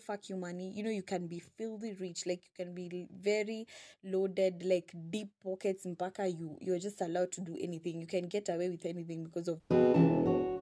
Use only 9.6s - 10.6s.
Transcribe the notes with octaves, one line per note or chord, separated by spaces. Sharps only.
B2 C4 G#4 B4
C#2 C3 E3 A5
E1
F#4 C#5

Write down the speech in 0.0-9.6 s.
fuck you money, you know, you can be filthy rich, like you can be very loaded, like deep pockets, mpaka you, you're just allowed to do anything. You can get away with anything because of